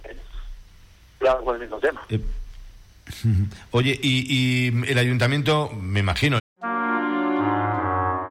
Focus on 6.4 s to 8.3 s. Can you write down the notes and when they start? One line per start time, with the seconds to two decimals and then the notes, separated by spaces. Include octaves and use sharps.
6.62 F#3 A#3 D4 F4
7.38 G#2
7.76 F#2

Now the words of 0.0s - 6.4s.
claro, con el mismo tema. Eh, oye, y, y, el ayuntamiento, me imagino